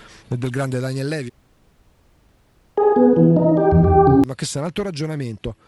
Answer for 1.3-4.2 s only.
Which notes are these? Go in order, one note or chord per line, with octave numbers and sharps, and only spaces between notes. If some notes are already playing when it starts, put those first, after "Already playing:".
G#4
B3
E3
D#4
G4
E2
G4
C#3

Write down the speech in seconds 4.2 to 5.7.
Ma questo è un altro ragionamento.